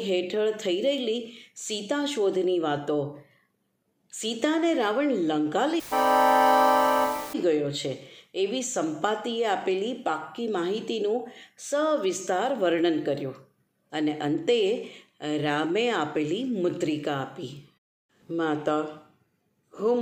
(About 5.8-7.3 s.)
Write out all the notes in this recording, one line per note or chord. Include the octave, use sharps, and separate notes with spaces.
C4 D#4 A4 D5 G5 B5